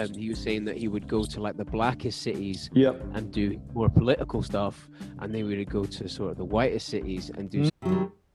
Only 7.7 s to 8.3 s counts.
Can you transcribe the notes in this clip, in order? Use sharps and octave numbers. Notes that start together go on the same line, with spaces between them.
C3 D#3 F#3 G3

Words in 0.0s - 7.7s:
um, he was saying that he would go to like the blackest cities yep. and do more political stuff, and then we would go to sort of the whitest cities and do mm.